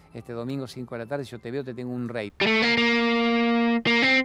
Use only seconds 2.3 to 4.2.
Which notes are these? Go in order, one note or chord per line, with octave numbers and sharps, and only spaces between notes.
G3
A3
A#3
A#3
A#3
C4